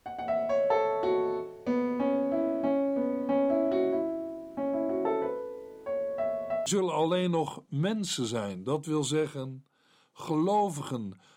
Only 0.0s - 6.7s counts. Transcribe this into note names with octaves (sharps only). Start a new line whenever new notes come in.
F#5
F#5
E5
C#5
A4
F#4
B3
C#4
E4
C#4
B3
C#4
E4
F#4
E4
C#4
E4
F#4
A4
B4
C#5
E5
E5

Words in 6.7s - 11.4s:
zullen alleen nog mensen zijn, dat wil zeggen, gelovigen,